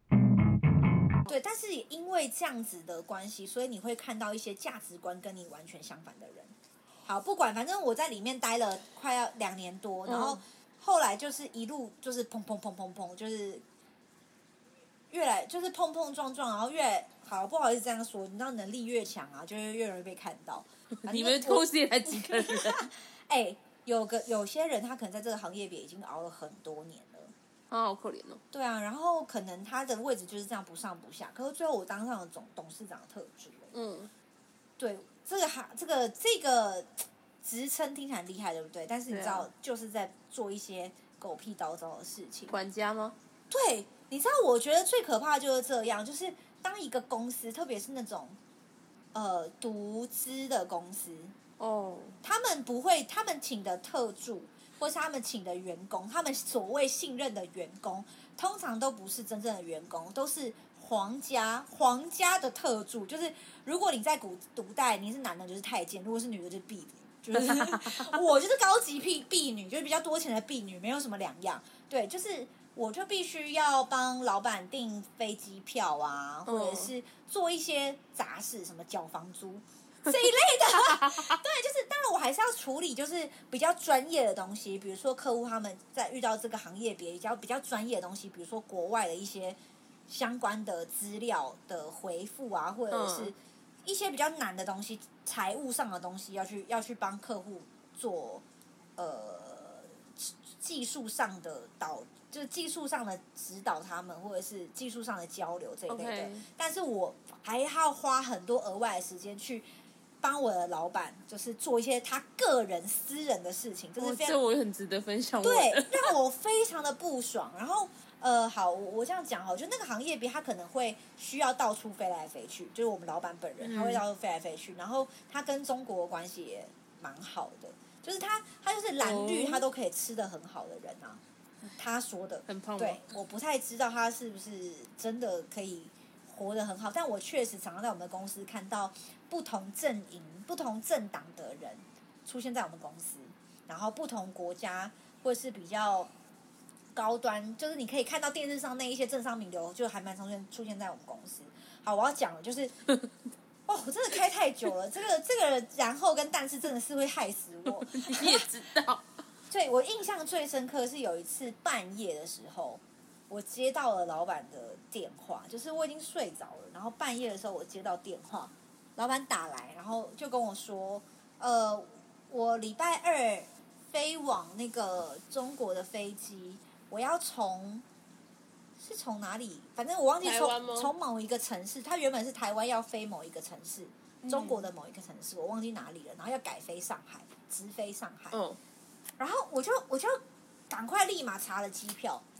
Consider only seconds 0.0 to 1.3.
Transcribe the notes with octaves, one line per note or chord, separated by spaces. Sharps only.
B2 G3 G#3
C2 G#2 E3
G#1 F2 D3 D#3
F#1 B2 D3 F3
F#1 F2